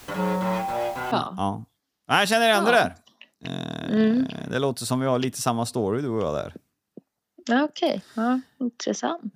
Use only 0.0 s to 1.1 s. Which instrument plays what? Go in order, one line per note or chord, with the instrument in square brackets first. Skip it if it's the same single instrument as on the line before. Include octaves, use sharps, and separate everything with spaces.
[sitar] G2
[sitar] G#2 [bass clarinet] F#3
[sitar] A2
A#2
B2